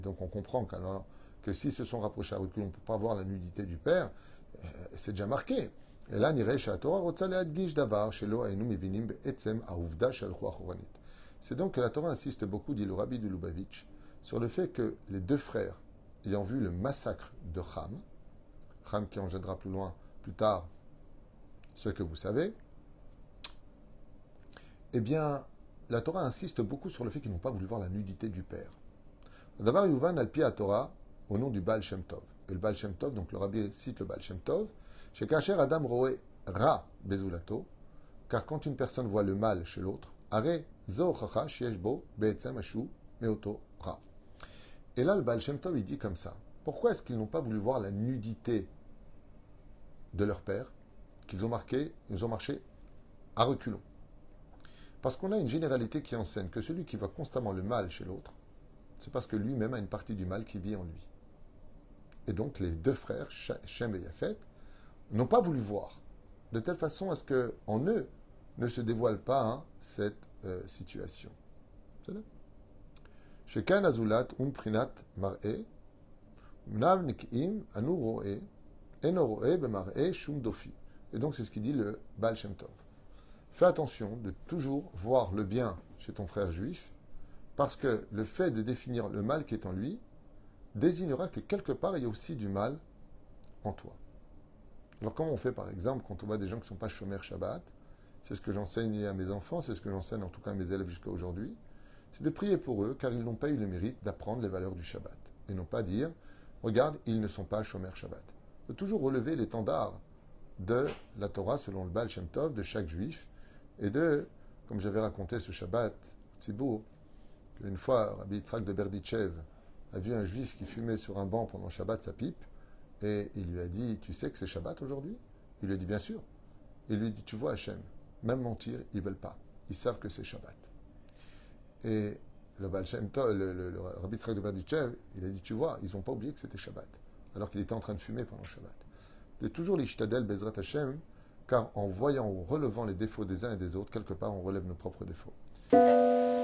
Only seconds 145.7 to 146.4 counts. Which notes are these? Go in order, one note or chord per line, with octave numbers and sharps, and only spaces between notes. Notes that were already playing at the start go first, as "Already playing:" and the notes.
B3 F5
D5